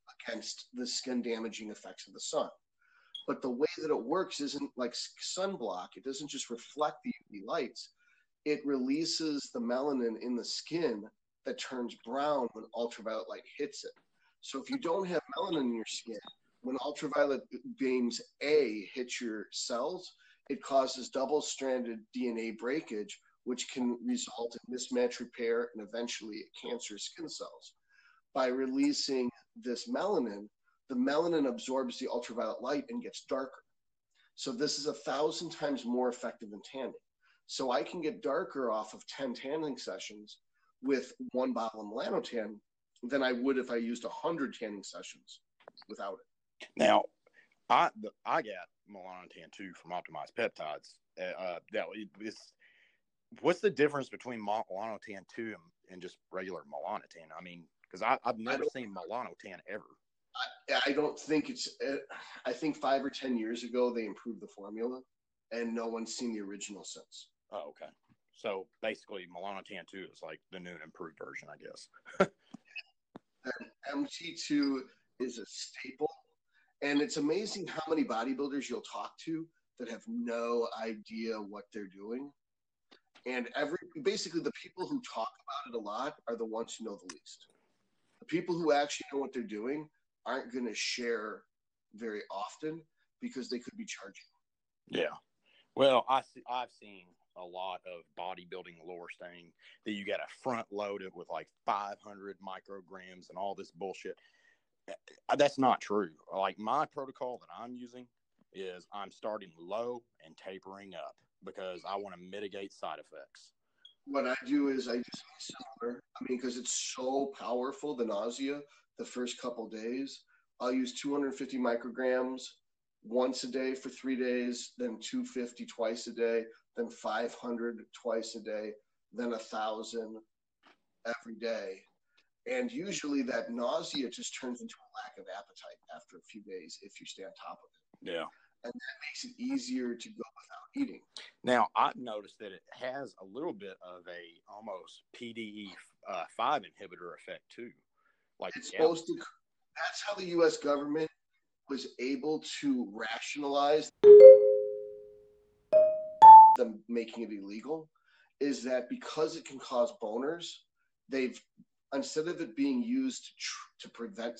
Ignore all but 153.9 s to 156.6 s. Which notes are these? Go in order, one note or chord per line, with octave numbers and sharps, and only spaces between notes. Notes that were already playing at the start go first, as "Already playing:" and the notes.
G#4
C5
D#5
A5